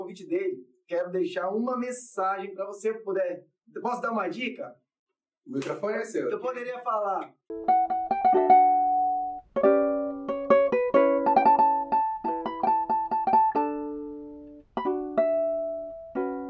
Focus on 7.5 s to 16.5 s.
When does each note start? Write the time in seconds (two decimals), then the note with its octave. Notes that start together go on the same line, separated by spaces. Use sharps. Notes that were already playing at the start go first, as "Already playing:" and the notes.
Already playing: E4 A4
7.68 F#5
7.90 F#5
8.11 G5
8.25 F#5
8.33 D4 F#4 A4 E5
8.50 F#5
9.56 C#5
9.63 C#4 G4 B4 D5
10.28 C#5
10.50 C#5
10.72 B4
10.94 C#4 E4 B4 C#5
11.26 A5
11.36 G5
11.45 A5
11.59 A5
11.92 A5
12.24 E4 B4 A5
12.46 B5
12.63 G5
12.67 A5
12.90 A5
13.11 A5
13.27 G5
13.33 A5
13.55 D4 A4 A5
14.77 B5
14.85 D4 F#4
15.18 E5
16.15 C#4 F#4 B4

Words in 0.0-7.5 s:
convite dele, quero deixar uma mensagem para você puder. Posso dar uma dica? O microfone é seu. Eu poderia falar,